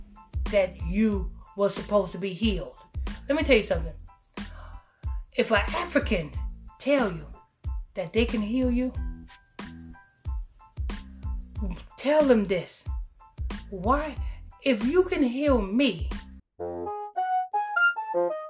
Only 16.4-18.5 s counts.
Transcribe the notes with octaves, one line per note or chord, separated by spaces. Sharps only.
F2
G#4
F#5
G#5
F6
A5
F3
D#5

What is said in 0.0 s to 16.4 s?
that you were supposed to be healed. Let me tell you something. If an African tell you that they can heal you, tell them this. Why? If you can heal me,